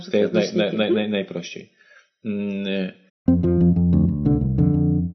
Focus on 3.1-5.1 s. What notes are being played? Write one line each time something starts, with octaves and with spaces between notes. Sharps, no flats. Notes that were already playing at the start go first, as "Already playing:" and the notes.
F2 C4
F2 F3
F2
F2
D2
D2
C2 D3
C2
F2 D3
F2